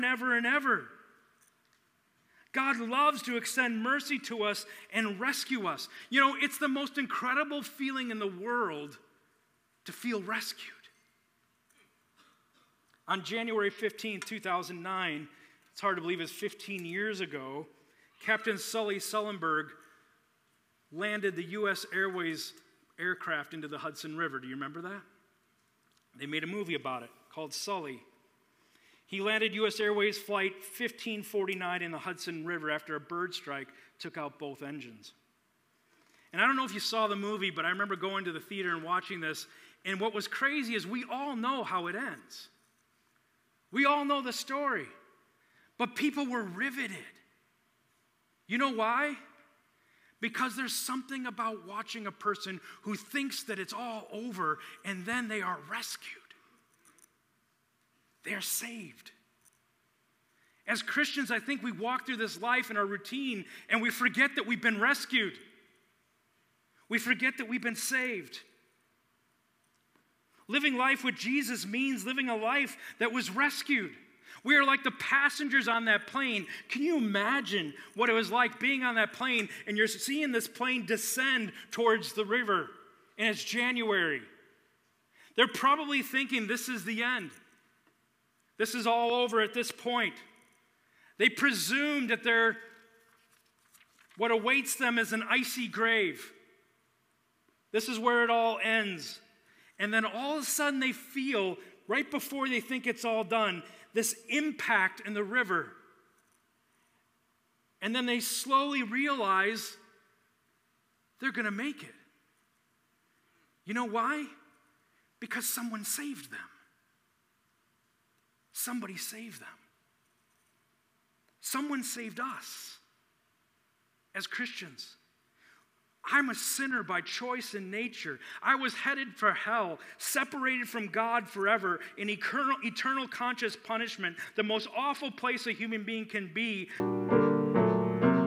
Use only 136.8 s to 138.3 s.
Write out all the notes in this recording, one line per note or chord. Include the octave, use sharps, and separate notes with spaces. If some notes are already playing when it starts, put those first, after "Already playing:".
Already playing: A#2 G3 D4 F#4
D3 G3 A#3 D4
A#2 F#3 A3
C3 F#3 A#3